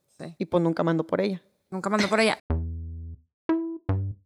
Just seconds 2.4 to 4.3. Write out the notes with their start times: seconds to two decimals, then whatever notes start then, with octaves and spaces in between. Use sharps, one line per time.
2.50 E2
3.49 E4
3.89 G2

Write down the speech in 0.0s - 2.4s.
Sí. Y pues nunca mando por ella. Nunca mandó por ella.